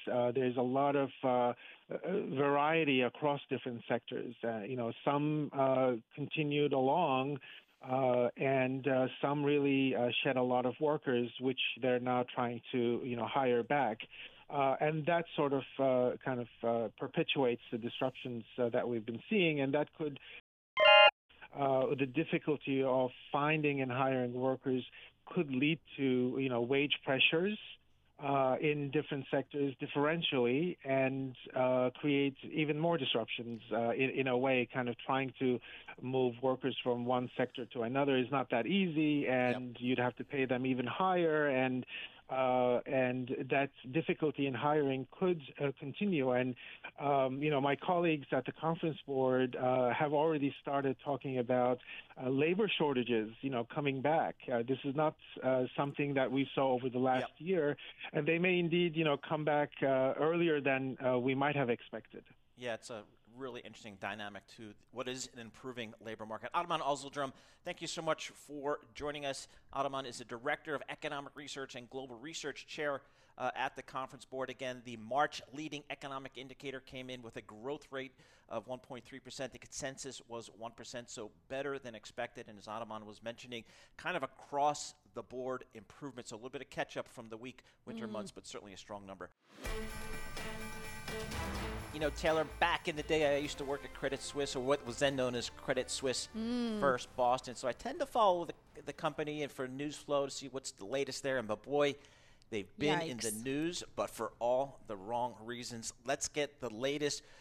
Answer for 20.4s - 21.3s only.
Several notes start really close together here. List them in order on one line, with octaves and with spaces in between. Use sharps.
C6 D#5 D5 F6 G#5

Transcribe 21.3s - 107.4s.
the difficulty of finding and hiring workers could lead to, you know, wage pressures uh, in different sectors differentially and uh, create even more disruptions uh, in, in, a way, kind of trying to move workers from one sector to another is not that easy, and yep. you'd have to pay them even higher. And uh, and that difficulty in hiring could uh, continue. And um, you know, my colleagues at the conference board uh, have already started talking about uh, labor shortages. You know, coming back. Uh, this is not uh, something that we saw over the last yep. year, and they may indeed, you know, come back earlier than we might have expected. Yeah, it's a really interesting dynamic to what is an improving labor market. Ataman Ozyildirim, thank you so much for joining us. Ataman is the Director of Economic Research and Global Research Chair uh, at the Conference Board. Again, the March leading economic indicator came in with a growth rate of 1.3%. The consensus was 1%, so better than expected. And as Ataman was mentioning, kind of across the board improvement. So a little bit of catch up from the weak winter mm. months, but certainly a strong number you know, Taylor, back in the day, I used to work at Credit Suisse, or what was then known as Credit Suisse mm. First Boston. So I tend to follow the, the company and for news flow to see what's the latest there. And but boy, they've been Yikes. in the news, but for all the wrong reasons. Let's get the latest